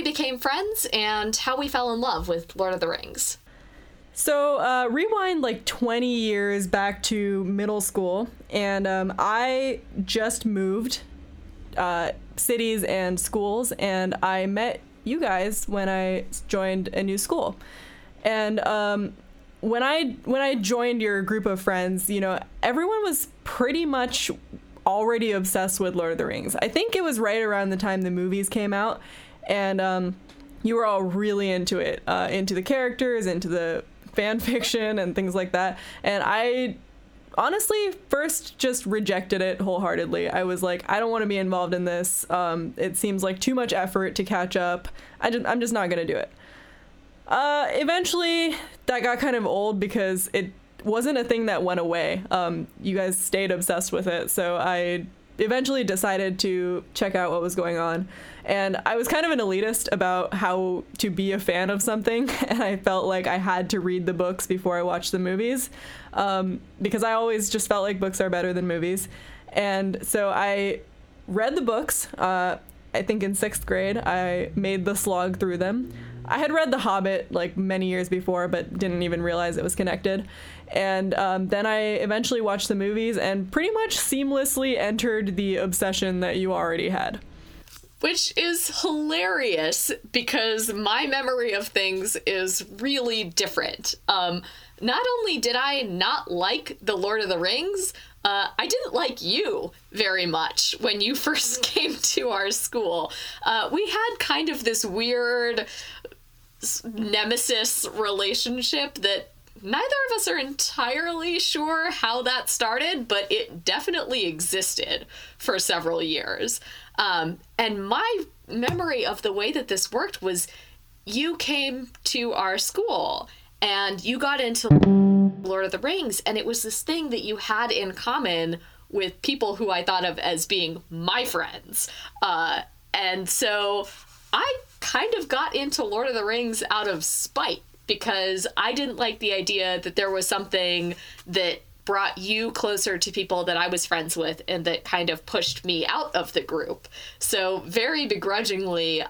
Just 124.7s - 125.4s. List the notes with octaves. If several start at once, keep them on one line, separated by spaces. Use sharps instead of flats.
D3
G3
G2
G3